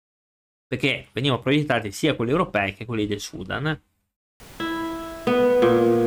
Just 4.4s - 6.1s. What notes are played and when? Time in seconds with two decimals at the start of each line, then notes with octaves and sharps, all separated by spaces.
4.60 E4
5.27 B3
5.62 A#2